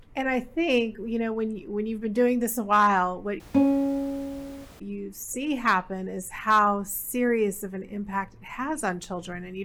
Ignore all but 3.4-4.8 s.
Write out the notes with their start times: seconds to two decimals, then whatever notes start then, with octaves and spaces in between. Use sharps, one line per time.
3.54 C#4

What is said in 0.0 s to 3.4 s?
And I think you know when you, when you've been doing this a while, what